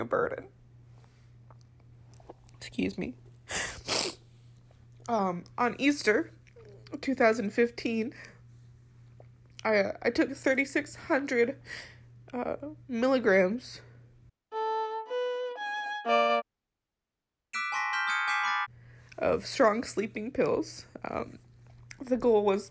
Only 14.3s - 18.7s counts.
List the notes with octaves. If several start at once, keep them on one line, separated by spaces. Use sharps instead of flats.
A4
B4
G#5
A#3 D5
D6 E6 F#6 B6 D7 E7
G#5 A5 C6 C#6 A#6 B6
C6 F6 G6 B6 E7 G7
D#6 F6 G6 G#6 C#7 D#7
G#5 D6 G6 B6 C7 E7
B5 D6 F#6 A6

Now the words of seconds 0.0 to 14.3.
a burden. Excuse me. Um, on Easter 2015, I I took 3600 uh, milligrams